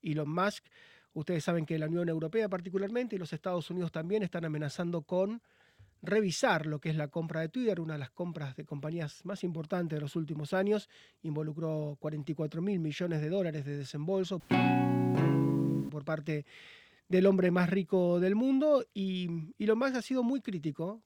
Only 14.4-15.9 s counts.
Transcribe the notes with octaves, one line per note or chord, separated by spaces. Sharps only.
B2 F#3 C#4 F#4
C#2 C#3 E3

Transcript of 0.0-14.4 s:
Elon Musk. Ustedes saben que la Unión Europea particularmente y los Estados Unidos también están amenazando con revisar lo que es la compra de Twitter, una de las compras de compañías más importantes de los últimos años. Involucró 44 mil millones de dólares de desembolso